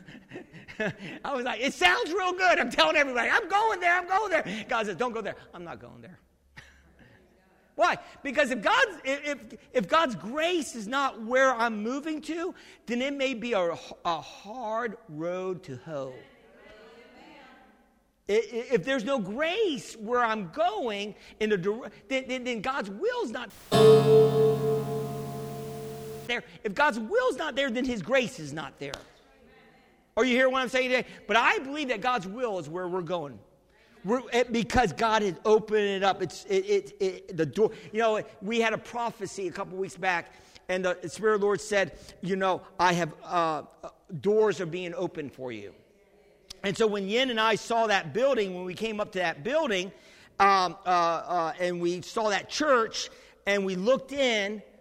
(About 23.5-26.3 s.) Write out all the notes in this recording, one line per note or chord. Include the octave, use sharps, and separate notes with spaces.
F2 C#3 G#3 A3